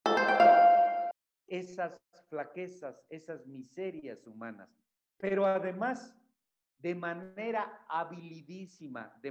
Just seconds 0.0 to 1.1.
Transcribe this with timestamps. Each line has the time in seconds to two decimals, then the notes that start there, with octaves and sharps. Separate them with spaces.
0.06 A4
0.17 C5
0.28 G5
0.40 F5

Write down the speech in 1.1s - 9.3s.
esas flaquezas, esas miserias humanas, pero además de manera habilidísima, de